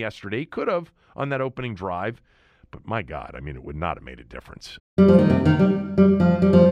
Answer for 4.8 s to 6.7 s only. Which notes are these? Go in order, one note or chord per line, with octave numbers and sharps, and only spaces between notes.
G3
F3
D#3
C3
D#3
G3
G3
F3
G3
F3